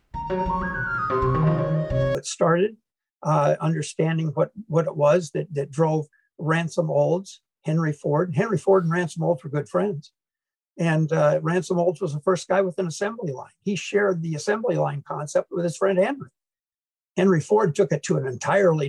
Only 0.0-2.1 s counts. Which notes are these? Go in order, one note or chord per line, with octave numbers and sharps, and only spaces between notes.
D#3 A#5
A#5
F#3
A#5
F3 C#6
F3 G#6
A#2 F#6
F6
G#2 D#6
C3 C6
C3 C#6
D#3
F3 D#5
D#3 C#5
D#5
C3 C#5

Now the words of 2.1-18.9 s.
it started, uh, understanding what what it was that that drove Ransom Olds, Henry Ford. Henry Ford and Ransom Olds were good friends, and uh, Ransom Olds was the first guy with an assembly line. He shared the assembly line concept with his friend Henry. Henry Ford took it to an entirely